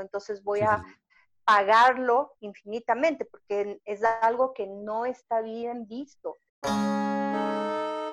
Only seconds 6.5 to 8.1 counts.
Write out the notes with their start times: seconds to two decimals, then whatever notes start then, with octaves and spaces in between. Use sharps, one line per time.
6.64 C#3 G#3 C#4
7.32 D#4 A4